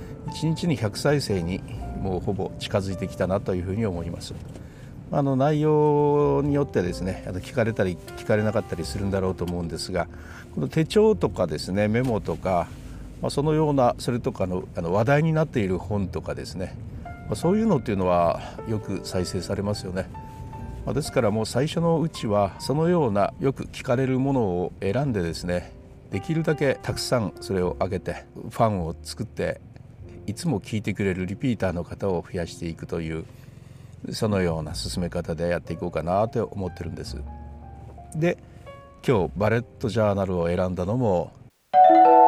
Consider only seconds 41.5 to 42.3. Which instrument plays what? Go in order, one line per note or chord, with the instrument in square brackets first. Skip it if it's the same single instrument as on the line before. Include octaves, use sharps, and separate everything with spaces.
[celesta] D5 F#5
E5
E4
F#5
B4 A5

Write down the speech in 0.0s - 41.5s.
1日に100再生に もうほぼ近づいてきたなというふうに思います。あの内容によってですねあの聞かれたり聞かれなかったりするんだろうと思うんですがこの手帳とかですねメモとか、まあ、そのようなそれとかのあの話題になっている本とかですね、まあ、そういうのっていうのはよく再生されますよね。まあ、ですからもう最初のうちはそのようなよく聞かれるものを選んでですねできるだけたくさんそれを上げてファンを作っていつも聞いてくれるリピーターの方を増やしていくというそのような進め方でやっていこうかなと思ってるんです。で今日バレットジャーナルを選んだのも、